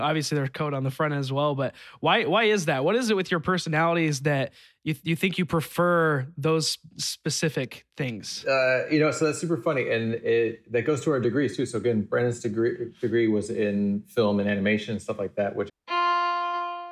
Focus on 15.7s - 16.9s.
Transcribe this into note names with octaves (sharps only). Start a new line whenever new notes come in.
F4